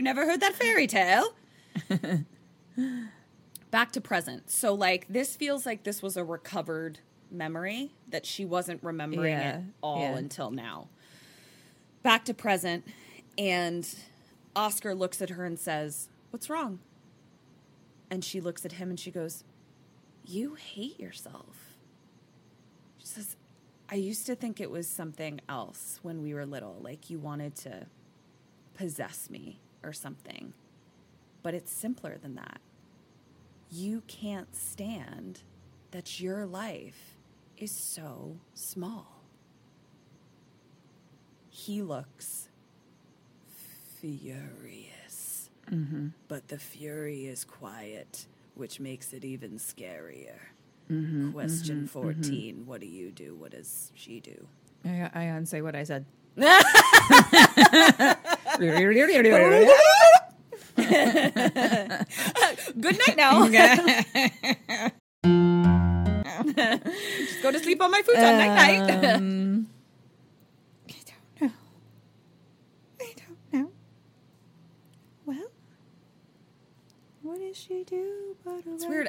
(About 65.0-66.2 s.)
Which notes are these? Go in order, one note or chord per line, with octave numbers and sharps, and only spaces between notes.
F3
F2
G#3